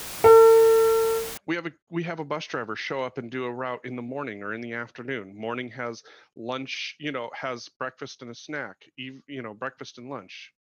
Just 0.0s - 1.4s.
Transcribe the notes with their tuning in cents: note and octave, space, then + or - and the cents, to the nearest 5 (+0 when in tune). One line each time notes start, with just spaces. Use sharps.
A4 +40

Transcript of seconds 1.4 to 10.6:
We have a we have a bus driver show up and do a route in the morning or in the afternoon. Morning has lunch, you know, has breakfast and a snack. Eve, you know, breakfast and lunch.